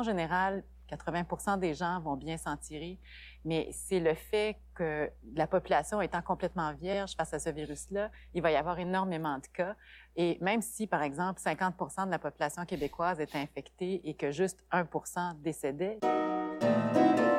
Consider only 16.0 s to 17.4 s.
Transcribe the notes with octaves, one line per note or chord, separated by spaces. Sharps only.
F#3 D#4 A#4 F#5
A#2 D#3 E3 A3
C4 D#4 E4 F#4
A#3 F4 A4 B4 D5